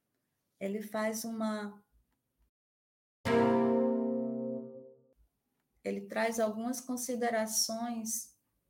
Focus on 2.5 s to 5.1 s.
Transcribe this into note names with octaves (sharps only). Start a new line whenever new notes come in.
C3 A#3 E4